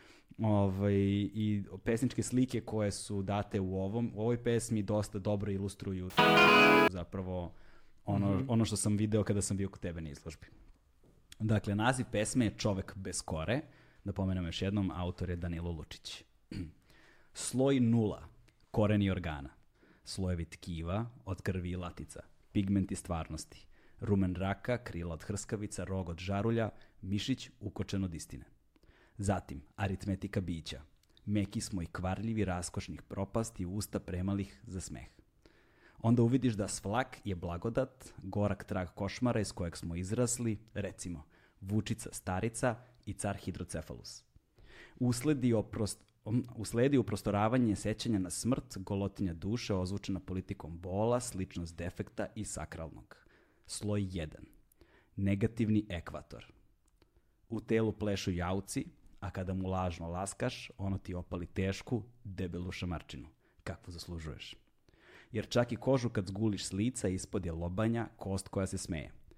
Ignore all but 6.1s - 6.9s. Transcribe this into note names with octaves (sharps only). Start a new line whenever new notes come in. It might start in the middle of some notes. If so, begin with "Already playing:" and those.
E3 G#3 B3
F4
D3 G#3 B3 E4 G#4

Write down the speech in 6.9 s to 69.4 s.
zapravo ono, mm -hmm. ono što sam video kada sam bio kod tebe na izložbi. Dakle, naziv pesme je Čovek bez kore, da pomenem još jednom, autor je Danilo Lučić. Sloj nula, koreni organa, slojevi tkiva od krvi i latica, pigmenti stvarnosti, rumen raka, krila od hrskavica, rog od žarulja, mišić ukočen od istine. Zatim, aritmetika bića, meki smo i kvarljivi raskošnih propasti usta premalih za smeh onda uvidiš da svlak je blagodat, gorak trag košmara iz kojeg smo izrasli, recimo, vučica starica i car hidrocefalus. Usledi, oprost, usledi uprostoravanje sećanja na smrt, golotinja duše ozvučena politikom bola, sličnost defekta i sakralnog. Sloj 1. negativni ekvator. U telu plešu jauci, a kada mu lažno laskaš, ono ti opali tešku, debelu šamarčinu. Kakvu zaslužuješ. Jer čak i kožu kad zguliš s lica, ispod je lobanja, kost koja se smeje.